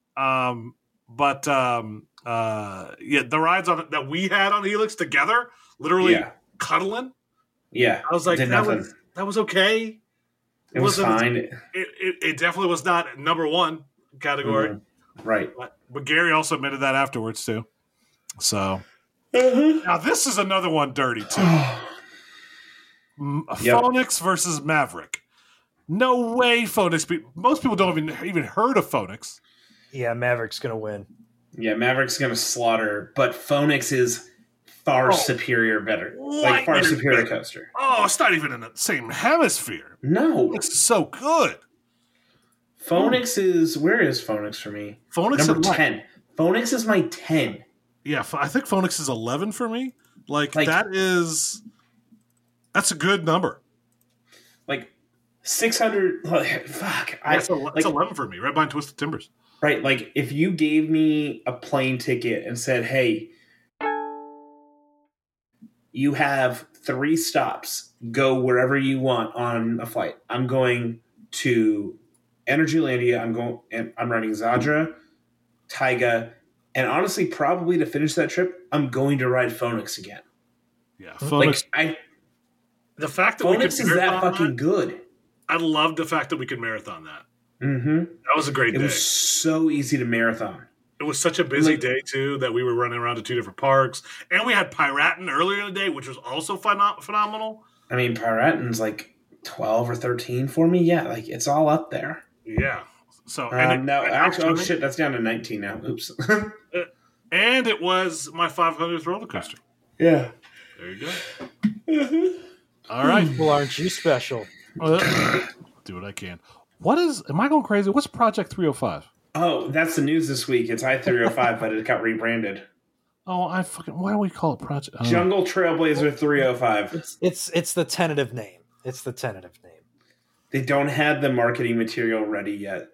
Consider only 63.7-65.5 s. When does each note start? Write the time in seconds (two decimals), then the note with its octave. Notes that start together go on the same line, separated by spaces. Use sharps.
63.81 D4 A4 G#5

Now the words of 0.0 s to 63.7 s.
Um, but um, uh, yeah, the rides on that we had on Helix together, literally yeah, cuddling. yeah. I was like, that nothing. was that was okay. it was wasn't- fine. It, it, it definitely was not number one category. Mhm. Right. But, but Gary also admitted that afterwards too. So Uh-huh. now this is another one dirty too. Yep. Phoenix versus Maverick. No way, Phoenix. Most people don't even even heard of Phoenix. Yeah, Maverick's gonna win. Yeah, Maverick's gonna slaughter, but Phoenix is far Oh. superior, better, like far superior better. coaster. Oh, it's not even in the same hemisphere. No, it's so good. Phoenix is where is Phoenix for me? Phoenix Number ten. Phoenix is my ten. Yeah, I think Phoenix is eleven for me. Like, Like- that is that's a good number. Like six hundred. Like, fuck. I, That's, ele- like, eleven for me, right behind Twisted Timbers. right. Like if you gave me a plane ticket and said, "Hey,